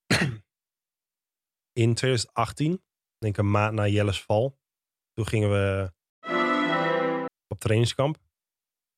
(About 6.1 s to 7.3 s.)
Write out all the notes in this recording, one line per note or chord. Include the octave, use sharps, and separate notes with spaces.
F3 B3 D4 E5
E3 G3 C4